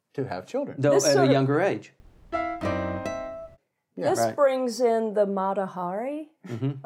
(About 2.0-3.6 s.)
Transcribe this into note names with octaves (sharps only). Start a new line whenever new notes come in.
E4 E5 F5
F#2 C4 D#4 E4 D5
E5